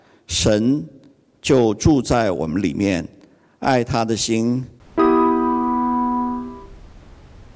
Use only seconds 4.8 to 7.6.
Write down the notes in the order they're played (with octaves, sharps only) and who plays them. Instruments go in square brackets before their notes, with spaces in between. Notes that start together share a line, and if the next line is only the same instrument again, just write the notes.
[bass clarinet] B3 [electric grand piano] E4 G4 D#6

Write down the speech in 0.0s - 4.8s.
神就住在我们里面，爱他的心